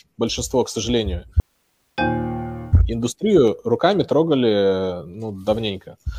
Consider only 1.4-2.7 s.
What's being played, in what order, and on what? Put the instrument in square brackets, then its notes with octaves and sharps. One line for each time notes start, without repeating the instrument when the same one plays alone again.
[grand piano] D#2 A#2 [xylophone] C5 G#5 G6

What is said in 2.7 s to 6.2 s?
индустрию руками трогали ну, давненько.